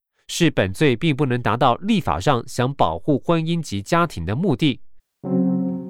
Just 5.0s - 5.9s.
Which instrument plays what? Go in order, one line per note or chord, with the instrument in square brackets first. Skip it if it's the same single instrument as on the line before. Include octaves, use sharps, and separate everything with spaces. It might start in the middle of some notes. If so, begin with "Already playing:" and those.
[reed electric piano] C#3 F#3 C4